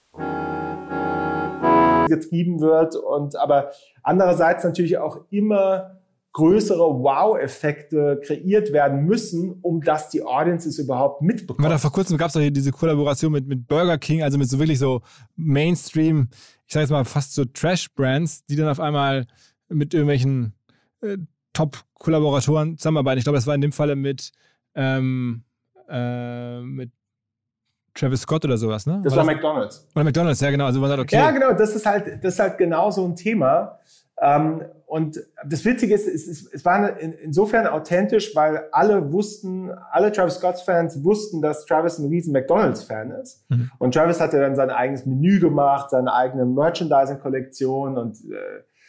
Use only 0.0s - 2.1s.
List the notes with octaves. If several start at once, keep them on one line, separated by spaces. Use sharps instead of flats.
E2 D#3 F#3 C#4
E2 D#3 F#3 C#4
E2 C#3 F#3 B3 E4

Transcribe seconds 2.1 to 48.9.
getrieben wird. Und aber andererseits natürlich auch immer größere Wow-Effekte kreiert werden müssen, um dass die Audiences überhaupt mitbekommen. Da vor kurzem gab es doch hier diese Kollaboration mit, mit Burger King, also mit so wirklich so Mainstream, ich sage jetzt mal fast so Trash-Brands, die dann auf einmal mit irgendwelchen äh, Top-Kollaboratoren zusammenarbeiten. Ich glaube, das war in dem Falle mit, ähm, äh, mit Travis Scott oder sowas, ne? Das war, war das? McDonalds. Oder McDonalds, ja genau. Also man sagt, okay. Ja, genau, das ist halt, das ist halt genau so ein Thema. Ähm, und das Witzige ist, es, es, es war in, insofern authentisch, weil alle wussten, alle Travis Scott-Fans wussten, dass Travis ein riesen McDonalds-Fan ist. Mhm. Und Travis hatte dann sein eigenes Menü gemacht, seine eigene Merchandising-Kollektion und äh,